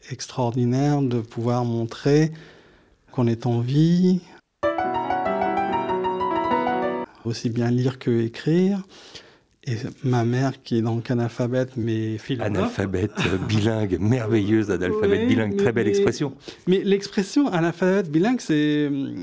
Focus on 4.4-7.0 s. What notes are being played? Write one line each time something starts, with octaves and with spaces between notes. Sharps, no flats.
E4 D5
F#5
B2
A#5
C#4
F#5
G3 E5
F#5
E4
G5
B2 A#5
F#3 A#5
A#5
F#3
B5
E4 A#5
B5
B3 A#5
F#5
F#3
D5